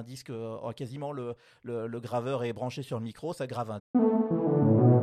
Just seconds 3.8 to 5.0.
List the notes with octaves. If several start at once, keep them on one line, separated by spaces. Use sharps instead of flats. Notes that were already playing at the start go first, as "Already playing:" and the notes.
B3
A3
E3
D3
A2
B2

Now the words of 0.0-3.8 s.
disque, euh, quasiment le, le, le graveur est branché sur le micro, ça grave un